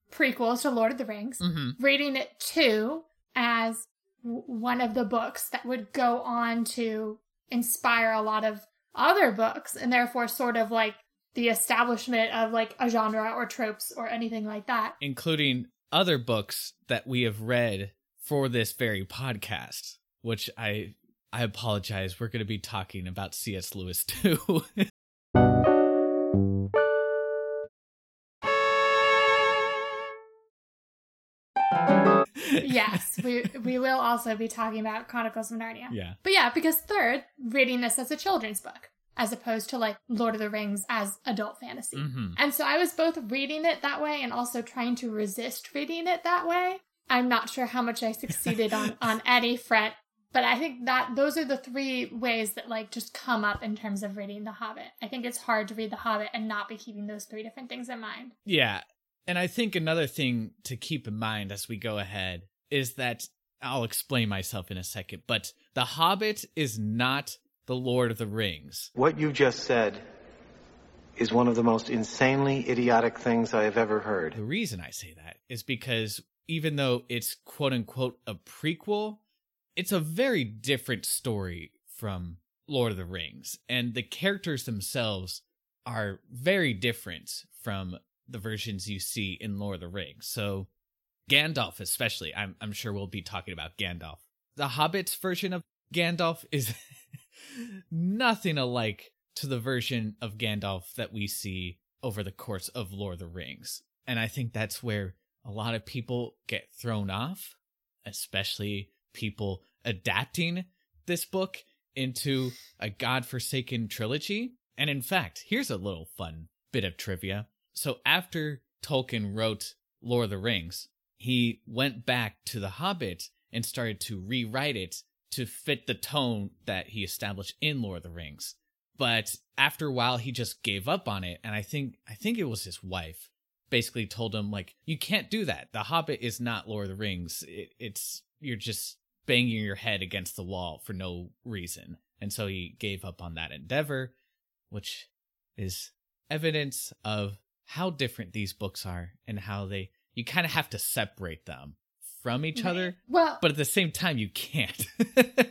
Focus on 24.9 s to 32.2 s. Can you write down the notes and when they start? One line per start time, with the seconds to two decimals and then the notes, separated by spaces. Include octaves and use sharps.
25.34 C#2 G2 B2 D4 D#5 F#5
25.64 D4 F#4 C#5 D#5
26.34 G2
26.74 A4 D5 F#6
28.44 A4 C#5
31.56 G5 A5
31.71 E3 F3
31.87 E3 F#3 G3 C#4 D4 C#5
32.05 G4 A4 E5 A5 C#6 D#6